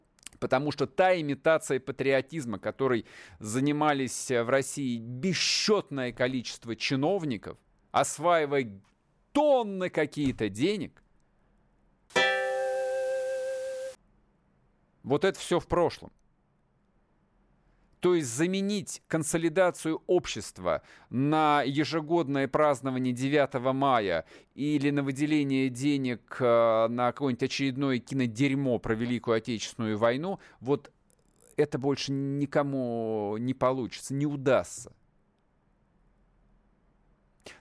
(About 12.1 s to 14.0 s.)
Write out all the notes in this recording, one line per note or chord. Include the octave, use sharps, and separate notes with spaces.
G4 C5 D5 E5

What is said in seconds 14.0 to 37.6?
вот это все в прошлом. То есть заменить консолидацию общества на ежегодное празднование 9 мая или на выделение денег э, на какое-нибудь очередное кинодерьмо про Великую Отечественную войну, вот это больше никому не получится, не удастся.